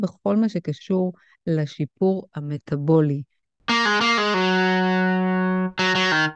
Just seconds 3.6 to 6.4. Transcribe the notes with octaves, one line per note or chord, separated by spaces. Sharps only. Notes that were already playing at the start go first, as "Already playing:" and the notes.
A#3
G#3
A#3
G#3
F#3
F#3
F#3
D#3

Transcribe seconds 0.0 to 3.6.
בכל מה שקשור לשיפור המטבולי.